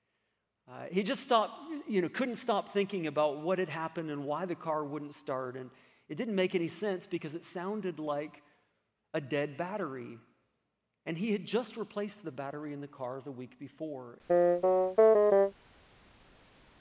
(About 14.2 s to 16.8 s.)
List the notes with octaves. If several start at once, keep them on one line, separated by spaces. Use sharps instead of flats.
F3
F#3
A3
G#3
G3